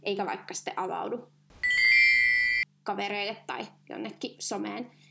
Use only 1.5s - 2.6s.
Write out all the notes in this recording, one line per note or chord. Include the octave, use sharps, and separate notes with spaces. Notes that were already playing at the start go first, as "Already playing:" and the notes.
B6
G7
C7
B6
D7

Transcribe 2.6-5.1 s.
kavereille tai jonnekin someen.